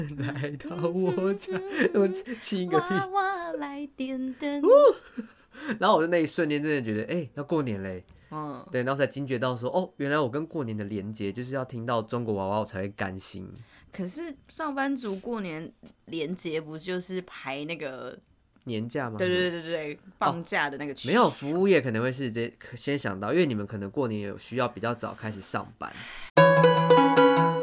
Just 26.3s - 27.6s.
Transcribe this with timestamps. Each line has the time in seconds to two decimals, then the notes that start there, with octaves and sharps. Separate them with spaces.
26.37 E3 C#5
26.56 E3
26.63 B4
26.77 E3
26.90 B4
26.97 C#4
27.16 C#4 B4
27.36 E3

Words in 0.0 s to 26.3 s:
来到我家，我亲个屁！娃娃来点灯。然后我就那一瞬间真的觉得，哎、欸，要过年嘞。嗯，对，然后才惊觉到说，哦，原来我跟过年的连接就是要听到中国娃娃我才会甘心。可是上班族过年连接不就是排那个年假吗？对对对对对，放假的那个区、哦。没有，服务业可能会是这先想到，因为你们可能过年有需要比较早开始上班。